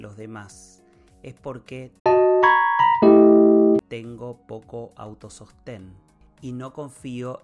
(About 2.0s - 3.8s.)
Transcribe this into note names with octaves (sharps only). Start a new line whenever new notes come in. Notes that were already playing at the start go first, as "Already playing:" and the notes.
F#4 D#5 A5
A#5 B5 C#6 G#6
A#5 B5
A3 E4 G4 D#5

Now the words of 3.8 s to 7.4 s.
tengo poco autosostén y no confío